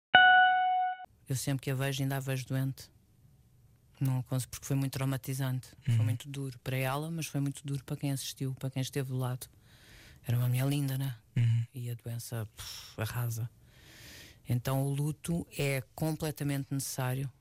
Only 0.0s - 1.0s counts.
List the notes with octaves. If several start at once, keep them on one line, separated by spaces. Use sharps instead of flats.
F#5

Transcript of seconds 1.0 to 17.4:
Eu sempre que a vejo, ainda a vejo doente. Não consigo, porque foi muito traumatizante. Foi muito duro para ela, mas foi muito duro para quem assistiu, para quem esteve do lado. Era uma mulher linda, né? E a doença pff, arrasa. Então o luto é completamente necessário.